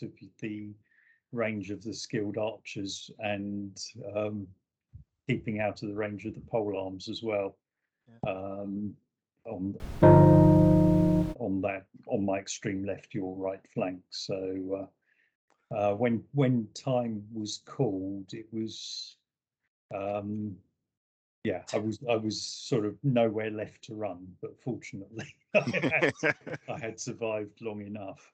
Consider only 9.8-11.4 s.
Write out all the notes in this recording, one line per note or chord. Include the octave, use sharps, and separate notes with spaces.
G1 F3 D#4